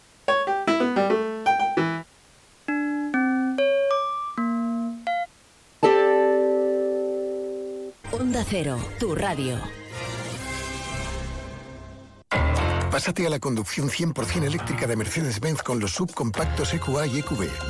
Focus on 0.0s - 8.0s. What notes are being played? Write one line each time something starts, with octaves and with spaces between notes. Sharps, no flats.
C#5
G4
E4
B3
G3
A3
G5
G5
E3
D4
C4
C#5
D6
A#3
F5
C4 G4 A4 D5 A5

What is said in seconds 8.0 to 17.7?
Onda Cero, tu radio. Pásate a la conducción 100% eléctrica de Mercedes-Benz con los subcompactos EQA y EQB.